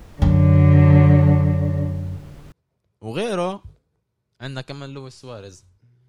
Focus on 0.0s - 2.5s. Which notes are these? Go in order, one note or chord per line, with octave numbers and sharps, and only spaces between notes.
F#2 D3 F#3